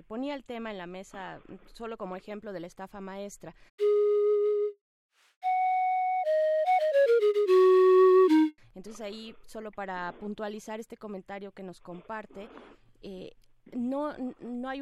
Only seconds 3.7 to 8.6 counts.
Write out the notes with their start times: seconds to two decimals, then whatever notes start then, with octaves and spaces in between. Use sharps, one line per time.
3.80 G#4
5.43 F#5
6.25 D#5
6.66 F#5
6.80 D#5
6.93 C#5
7.07 A#4
7.20 G#4
7.34 G#4
7.47 F#4
8.29 D#4